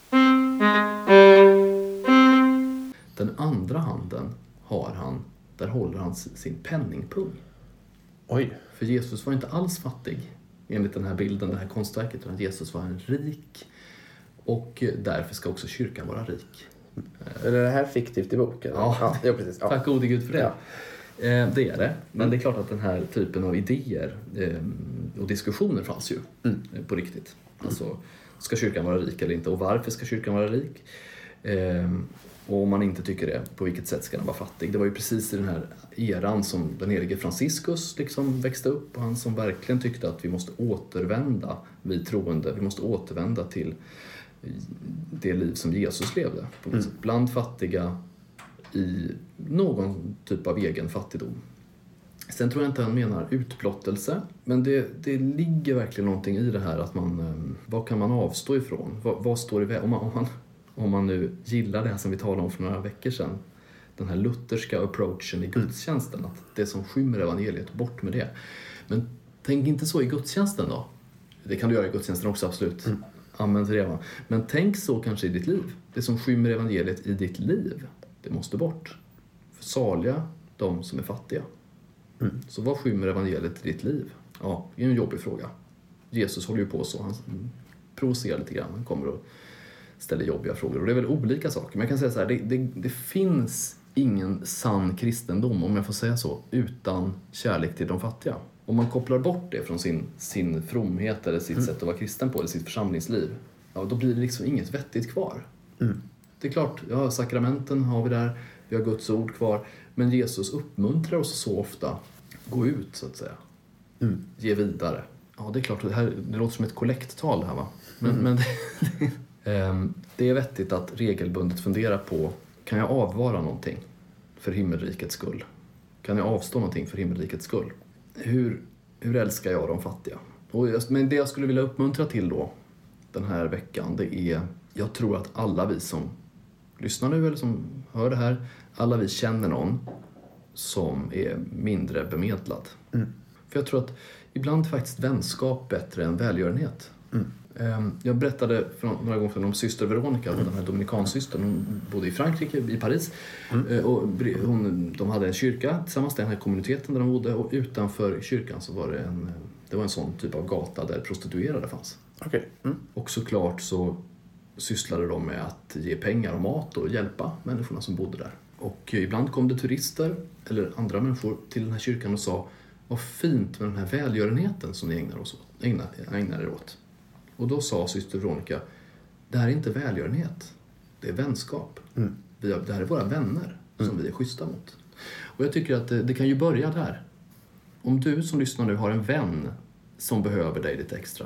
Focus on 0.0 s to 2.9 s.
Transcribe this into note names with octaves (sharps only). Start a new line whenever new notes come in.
C4
G#3
G3
C4